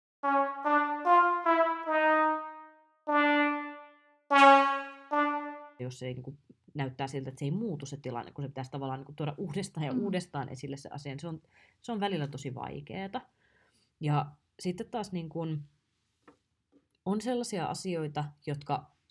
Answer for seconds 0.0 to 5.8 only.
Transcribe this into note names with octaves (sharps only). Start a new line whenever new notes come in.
C#4
D4
F4
E4
D#4
D4
C#4
D4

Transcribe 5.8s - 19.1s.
jos se ei niin kuin, näyttää siltä, että se ei muutu se tilanne, kun se pitäisi tavallaan niin kuin, tuoda uudestaan ja mm. uudestaan esille se asia, niin se on, se on välillä tosi vaikeaa. Ja sitten taas niin kuin, on sellaisia asioita, jotka